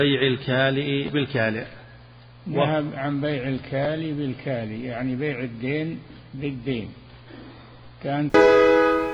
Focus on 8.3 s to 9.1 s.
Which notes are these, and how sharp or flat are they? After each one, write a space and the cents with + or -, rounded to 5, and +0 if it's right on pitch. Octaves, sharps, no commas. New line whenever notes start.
E4 -35 G#4 +0 B4 +0